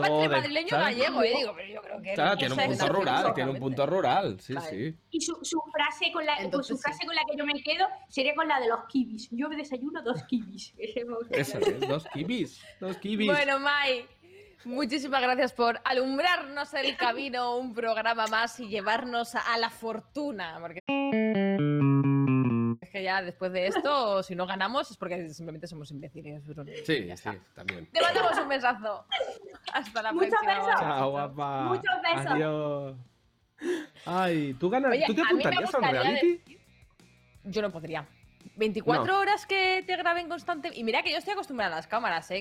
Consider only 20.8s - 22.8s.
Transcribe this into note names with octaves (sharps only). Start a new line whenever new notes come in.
C#4
A3
G3
D3
C#3
C#3
C3
B2
A#2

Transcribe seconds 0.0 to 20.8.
De, madrileño gallego, eh, digo, pero yo creo que. Claro, tiene un punto rural, tiene un punto rural, sí, sí. Y su, su, frase con la, Entonces, su frase con la que yo me quedo sería con la de los kibis. Yo me desayuno dos kibis. Eso es, dos kibis. Dos kibis. Bueno, Mai. Muchísimas gracias por alumbrarnos el camino un programa más y llevarnos a, la fortuna, porque